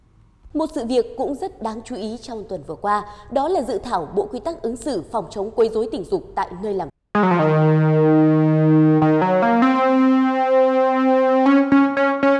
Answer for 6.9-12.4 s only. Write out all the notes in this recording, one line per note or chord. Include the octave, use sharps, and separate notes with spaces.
G#3
F#3
F3
D#3
D#3
F#3
A#3
C4
C#4
C#4
C#4
C#4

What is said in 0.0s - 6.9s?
Một sự việc cũng rất đáng chú ý trong tuần vừa qua, đó là dự thảo Bộ Quy tắc ứng xử phòng chống quấy rối tình dục tại nơi làm